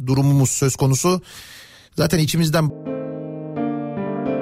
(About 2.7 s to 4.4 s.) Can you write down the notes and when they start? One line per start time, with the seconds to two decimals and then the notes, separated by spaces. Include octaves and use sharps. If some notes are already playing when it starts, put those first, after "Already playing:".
Already playing: D#3 A3 C4
2.85 A3 C4
3.56 D3 A#3 D4
3.97 G3
4.06 A3
4.15 A#3
4.26 A3 C4